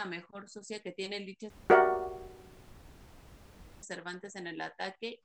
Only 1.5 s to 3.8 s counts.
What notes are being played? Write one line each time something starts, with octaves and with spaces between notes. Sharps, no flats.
F#4 G4 A#4 D5 E5 F#5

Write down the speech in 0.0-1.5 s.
mejor socia que tiene Licha